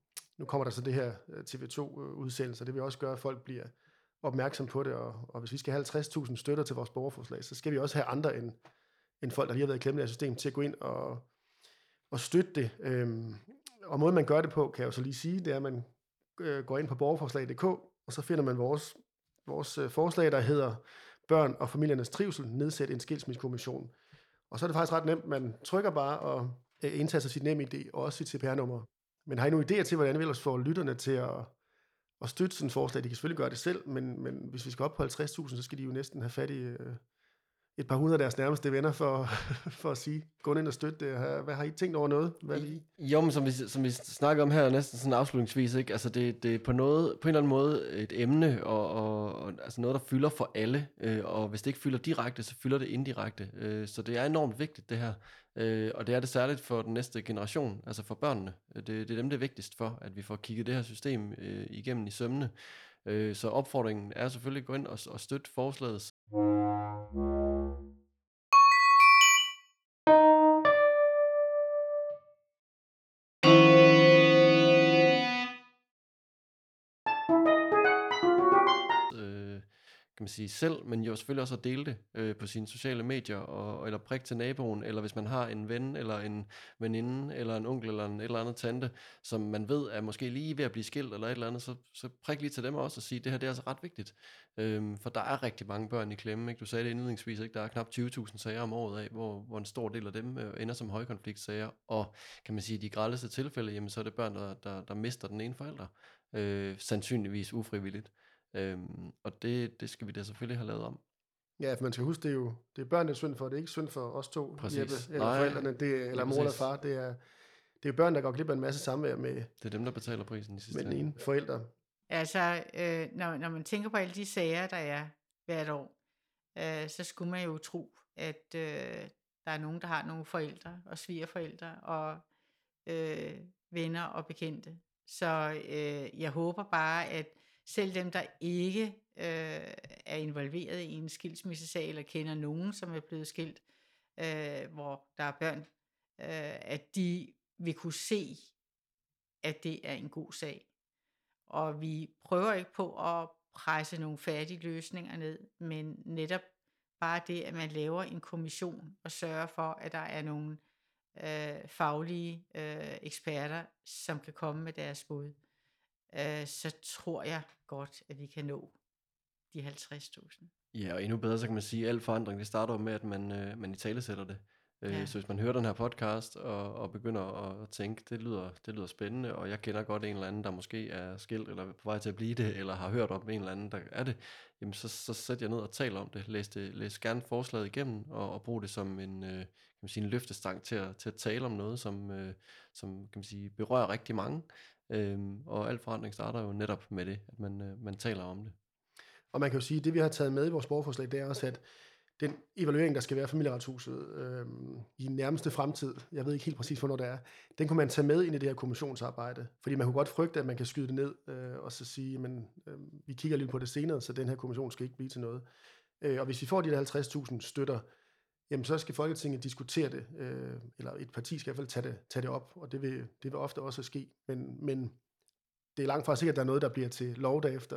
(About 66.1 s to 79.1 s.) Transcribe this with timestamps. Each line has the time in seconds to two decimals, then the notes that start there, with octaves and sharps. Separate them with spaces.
66.30 G#2
67.06 C#2
68.53 C#6
68.72 B6
69.00 D7
69.21 F#7
70.07 D#4
70.65 D5
73.43 D#3 F3 B3 C#4 E4 C5
77.06 A5
77.29 E4
77.46 D#5
77.72 G#4
77.84 F#5
78.11 B5
78.23 F4
78.38 F#4
78.52 G4
78.67 C6
78.90 A#5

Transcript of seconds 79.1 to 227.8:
Øh, kan man sige, selv, men jo selvfølgelig også at dele det øh, på sine sociale medier, og, eller prik til naboen, eller hvis man har en ven, eller en veninde, eller en onkel, eller en et eller andet tante, som man ved er måske lige ved at blive skilt, eller et eller andet, så, så prik lige til dem også og sige, det her det er altså ret vigtigt. Øhm, for der er rigtig mange børn i klemme, ikke? Du sagde det indledningsvis, ikke? Der er knap 20.000 sager om året af, hvor, hvor en stor del af dem øh, ender som højkonfliktsager, og kan man sige, de grældeste tilfælde, jamen så er det børn, der, der, der mister den ene forælder, øh, sandsynligvis ufrivilligt. Øhm, og det, det skal vi da selvfølgelig have lavet om. Ja, for man skal huske, det er jo det er børnenes synd for, det er ikke synd for os to, Præcis. Jeppe, eller Nej, forældrene, det, eller mor eller far. Det er, det er børn, der går glip af en masse samvær med, Det er dem, der betaler prisen i sidste med den ene forælder. Altså, øh, når, når man tænker på alle de sager, der er hvert år, øh, så skulle man jo tro, at øh, der er nogen, der har nogle forældre og svigerforældre og øh, venner og bekendte. Så øh, jeg håber bare, at selv dem, der ikke øh, er involveret i en skilsmissesag, eller kender nogen, som er blevet skilt, øh, hvor der er børn, øh, at de vil kunne se, at det er en god sag. Og vi prøver ikke på at presse nogle færdige løsninger ned, men netop bare det, at man laver en kommission og sørger for, at der er nogle øh, faglige øh, eksperter, som kan komme med deres bud øh, så tror jeg godt, at vi kan nå de 50.000. Ja, og endnu bedre, så kan man sige, at al forandring, det starter med, at man, øh, man i tale sætter det. Øh, Ja. Så hvis man hører den her podcast og, og begynder at tænke, det lyder, det lyder spændende, og jeg kender godt en eller anden, der måske er skilt, eller på vej til at blive det, eller har hørt om en eller anden, der er det, jamen så, så sæt jer ned og tal om det. Læs, det, læs gerne forslaget igennem, og, og brug det som en, øh, kan man sige, en løftestang til at, til at tale om noget, som, øh, som kan man sige, berører rigtig mange. Øhm, og al forandring starter jo netop med det, at man, øh, man taler om det. Og man kan jo sige, at det vi har taget med i vores borgerforslag, det er også, at den evaluering, der skal være af familieretshuset øh, i nærmeste fremtid, jeg ved ikke helt præcis, hvornår det er, den kunne man tage med ind i det her kommissionsarbejde. Fordi man kunne godt frygte, at man kan skyde det ned øh, og så sige, men øh, vi kigger lidt på det senere, så den her kommission skal ikke blive til noget. Øh, og hvis vi får de der 50.000 støtter, jamen så skal Folketinget diskutere det, øh, eller et parti skal i hvert fald tage det, tage det op, og det vil, det vil ofte også ske. Men, men det er langt fra sikkert, at der er noget, der bliver til lov derefter.